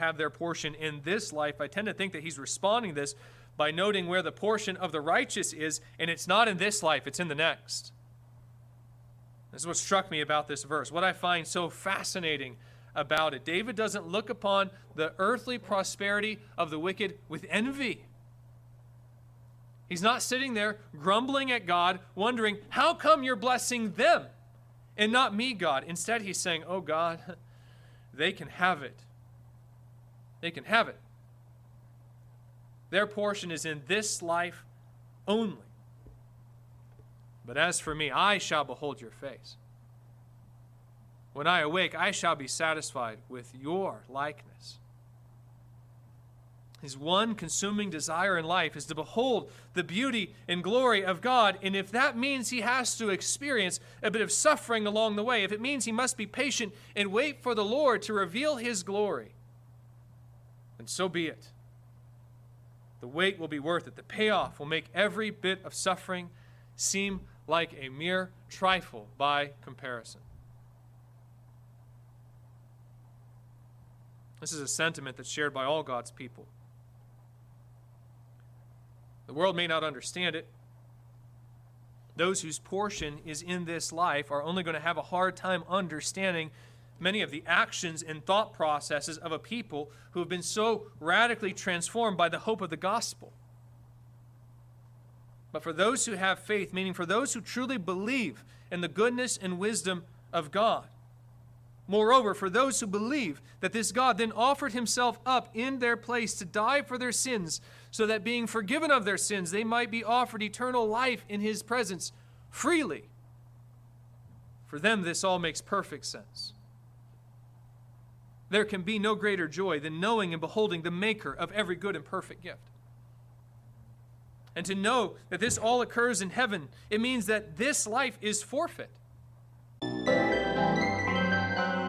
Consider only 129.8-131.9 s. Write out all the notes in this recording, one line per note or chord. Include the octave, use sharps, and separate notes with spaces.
B1 A6
A2 E3 G3 C4 B6
B1 G6
A2 E3 G3 C4
B6
G2 C7
B6
F#3 C4
G6
G2 G6
F#3 C4 F#6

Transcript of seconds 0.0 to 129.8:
have their portion in this life. I tend to think that he's responding this by noting where the portion of the righteous is, and it's not in this life, it's in the next. This is what struck me about this verse. What I find so fascinating about it. David doesn't look upon the earthly prosperity of the wicked with envy. He's not sitting there grumbling at God, wondering, How come you're blessing them and not me, God? Instead, he's saying, Oh, God, they can have it. They can have it. Their portion is in this life only. But as for me, I shall behold your face. When I awake, I shall be satisfied with your likeness. His one consuming desire in life is to behold the beauty and glory of God. And if that means he has to experience a bit of suffering along the way, if it means he must be patient and wait for the Lord to reveal his glory, then so be it. The wait will be worth it. The payoff will make every bit of suffering seem like a mere trifle by comparison. This is a sentiment that's shared by all God's people. The world may not understand it. Those whose portion is in this life are only going to have a hard time understanding many of the actions and thought processes of a people who have been so radically transformed by the hope of the gospel. But for those who have faith, meaning for those who truly believe in the goodness and wisdom of God, Moreover, for those who believe that this God then offered himself up in their place to die for their sins, so that being forgiven of their sins, they might be offered eternal life in his presence freely. For them, this all makes perfect sense. There can be no greater joy than knowing and beholding the Maker of every good and perfect gift. And to know that this all occurs in heaven, it means that this life is forfeit.